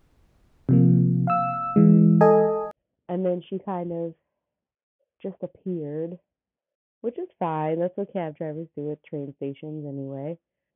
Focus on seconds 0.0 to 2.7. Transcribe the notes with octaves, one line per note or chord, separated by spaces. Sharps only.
C3 F3 A#3
F5 E6
E3 G#3
A4 D#5 G#5